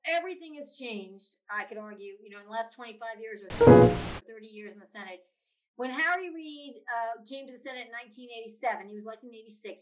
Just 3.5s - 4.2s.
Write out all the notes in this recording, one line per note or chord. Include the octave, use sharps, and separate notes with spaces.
A#4
B1 A#2 F3 G#4 B4